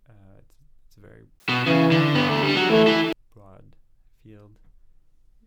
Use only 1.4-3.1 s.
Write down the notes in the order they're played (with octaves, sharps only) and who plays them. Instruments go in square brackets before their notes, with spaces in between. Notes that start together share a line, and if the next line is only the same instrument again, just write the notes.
[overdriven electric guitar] B2
[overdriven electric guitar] C#3 [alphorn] E3
[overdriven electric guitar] D3
B3
A3
G3
F#3
[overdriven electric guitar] E3 [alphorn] A3
[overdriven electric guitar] E3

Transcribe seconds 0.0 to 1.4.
Uh, it's it's a very